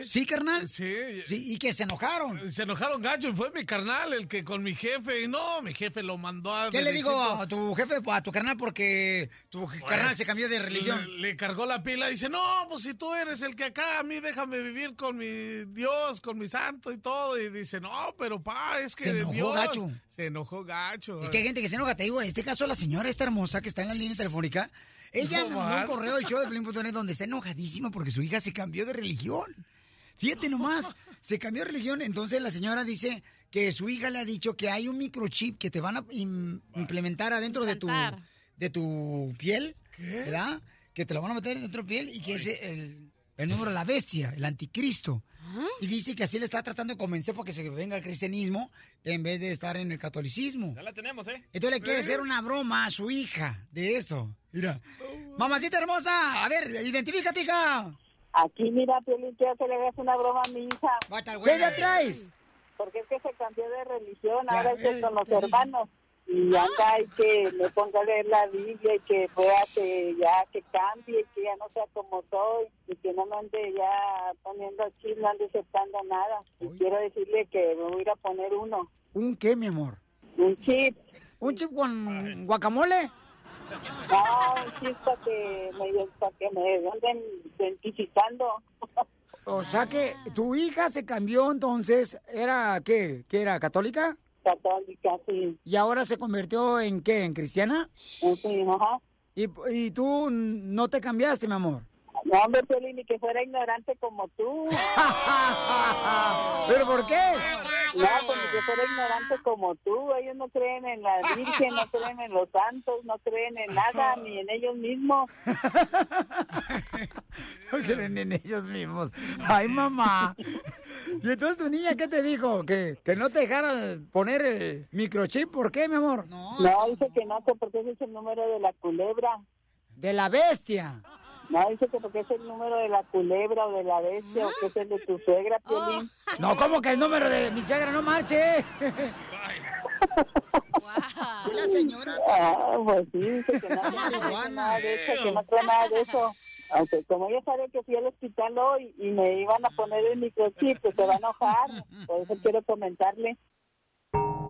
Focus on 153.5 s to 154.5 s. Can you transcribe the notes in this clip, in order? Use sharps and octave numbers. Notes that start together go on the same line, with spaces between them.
E1 D3 D#3 G#4 G5 A#5